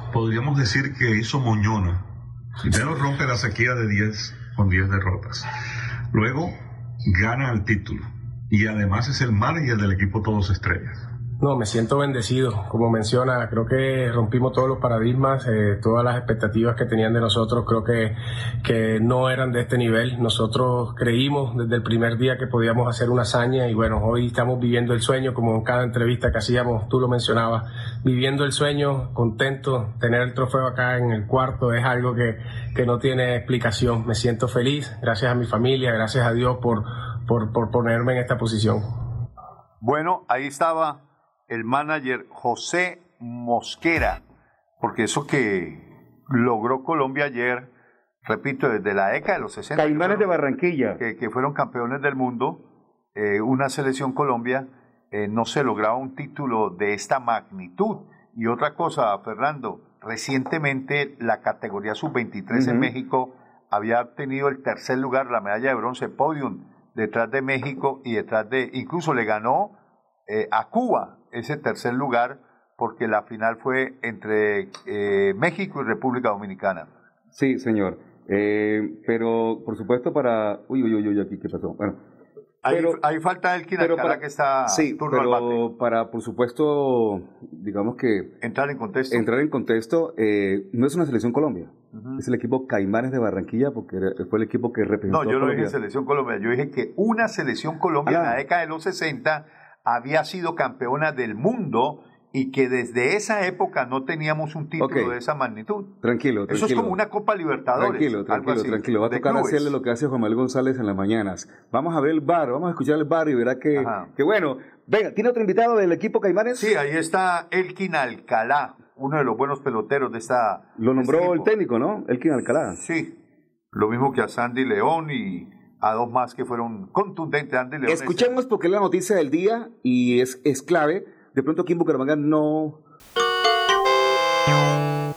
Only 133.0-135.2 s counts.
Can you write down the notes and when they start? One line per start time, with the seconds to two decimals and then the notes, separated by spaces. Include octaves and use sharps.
133.16 F#4 A#4 D6
133.44 A4 F5 D6
133.69 G4 C6 A#6
133.85 E3 C5
134.47 D3